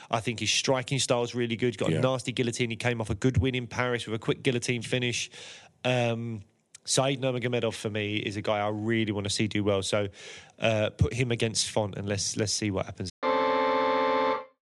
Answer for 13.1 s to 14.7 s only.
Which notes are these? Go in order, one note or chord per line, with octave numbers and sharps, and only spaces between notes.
C4 C#4 A4 C5 D5